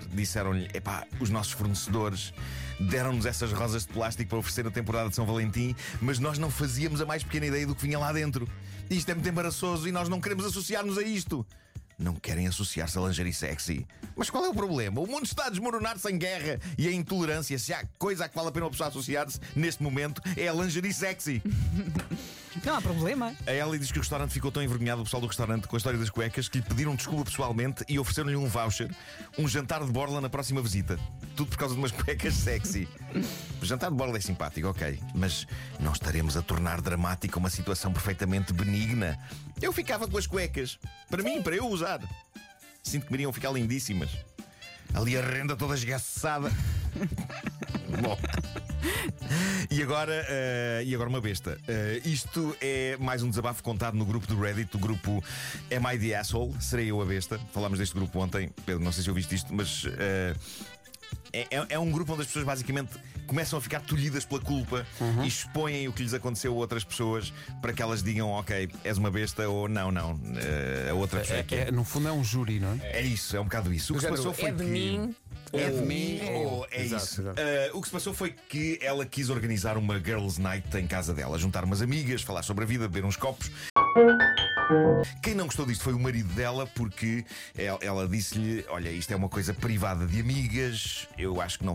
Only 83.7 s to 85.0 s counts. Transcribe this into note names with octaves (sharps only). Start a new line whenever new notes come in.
C#6
A#3
F#6
A6
G7
D6
D#3
F#1